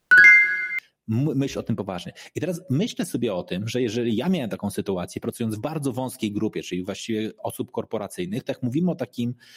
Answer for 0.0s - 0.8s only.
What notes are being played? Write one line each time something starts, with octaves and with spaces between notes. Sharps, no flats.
F#6
G#6
C7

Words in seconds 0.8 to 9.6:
myśl o tym poważnie. I teraz myślę sobie o tym, że jeżeli ja miałem taką sytuację, pracując w bardzo wąskiej grupie, czyli właściwie osób korporacyjnych, tak mówimy o takim